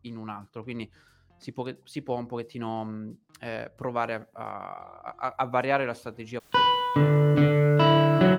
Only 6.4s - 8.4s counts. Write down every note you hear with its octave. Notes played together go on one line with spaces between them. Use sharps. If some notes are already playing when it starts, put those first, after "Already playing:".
B4
D3
D3
E4
F#3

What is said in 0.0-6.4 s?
in un altro. Quindi si può, si può un pochettino mm, eh, provare a, a, a, variare la strategia